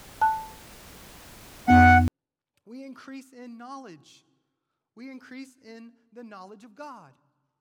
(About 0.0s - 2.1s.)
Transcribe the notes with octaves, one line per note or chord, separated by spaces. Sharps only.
A5 F#6
F2 B3 F#5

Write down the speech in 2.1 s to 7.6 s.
we increase in knowledge. We increase in the knowledge of God.